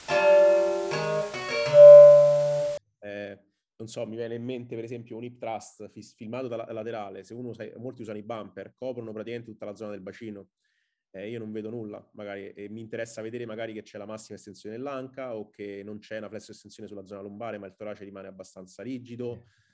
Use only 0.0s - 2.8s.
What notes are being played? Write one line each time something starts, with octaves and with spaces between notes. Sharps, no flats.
F#3 G3 F4 A5
D#3 G#3
F#4
A#4 C#5
D3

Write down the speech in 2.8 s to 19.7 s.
Eh, non so, mi viene in mente per esempio un hip thrust filmato da laterale, se uno, molti usano i bumper, coprono praticamente tutta la zona del bacino, eh, io non vedo nulla, magari, e mi interessa vedere magari che c'è la massima estensione dell'anca o che non c'è una flesso estensione sulla zona lombare, ma il torace rimane abbastanza rigido.